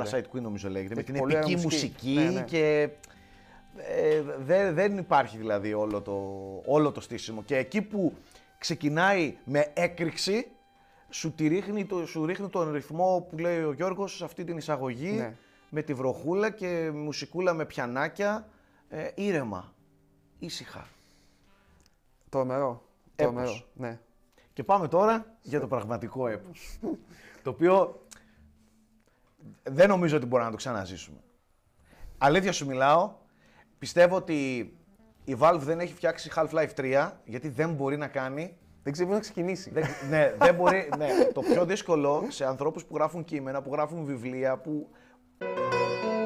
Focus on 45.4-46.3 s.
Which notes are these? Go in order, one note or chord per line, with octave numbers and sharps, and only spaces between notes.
F#3 B4
B2 C5
F#3 B4
F#3
A3